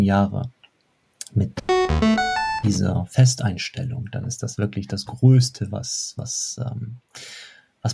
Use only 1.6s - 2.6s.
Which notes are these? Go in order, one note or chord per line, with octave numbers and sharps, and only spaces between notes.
F#4
D#2
A3
F#5
A5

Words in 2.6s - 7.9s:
dieser Festeinstellung, dann ist das wirklich das Größte, was, was, ähm, was